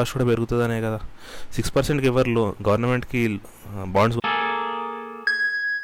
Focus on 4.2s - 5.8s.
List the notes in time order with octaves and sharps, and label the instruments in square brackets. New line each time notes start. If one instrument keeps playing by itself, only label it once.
[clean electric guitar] A#3 G#4 A4
[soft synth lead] G#6